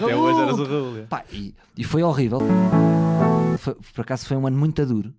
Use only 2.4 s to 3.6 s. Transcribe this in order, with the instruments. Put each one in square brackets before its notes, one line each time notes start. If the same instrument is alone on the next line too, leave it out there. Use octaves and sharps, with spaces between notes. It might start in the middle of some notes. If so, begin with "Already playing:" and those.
Already playing: [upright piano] A2 A3 C#4 A4
[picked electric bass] F#3
[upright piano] A2 A3 C#4 A4 [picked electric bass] E3
[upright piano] B2 A3 F#4 A4